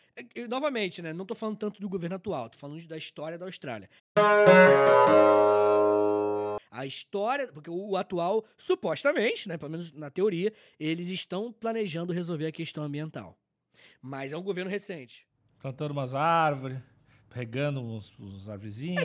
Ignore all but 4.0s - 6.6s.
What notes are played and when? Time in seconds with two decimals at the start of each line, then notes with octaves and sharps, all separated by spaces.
4.17 G#3
4.46 F#3
4.67 C#3
4.86 B2
5.07 G#2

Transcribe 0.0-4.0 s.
é, Novamente, né? Não tô falando tanto do governo atual, tô falando da história da Austrália.